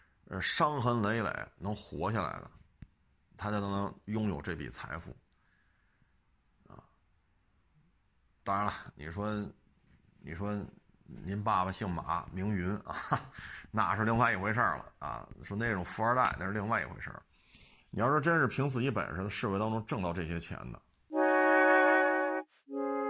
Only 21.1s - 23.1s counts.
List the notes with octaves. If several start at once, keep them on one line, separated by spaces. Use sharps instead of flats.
D#4 F#4 C#5 G#5
C#4 G#4 C5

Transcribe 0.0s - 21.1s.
呃伤痕累累能活下来的，他才能拥有这笔财富啊。当然了，你说，你说。您爸爸姓马，名云啊，那是另外一回事了啊。说那种富二代，那是另外一回事你要说真是凭自己本事，在社会当中挣到这些钱的，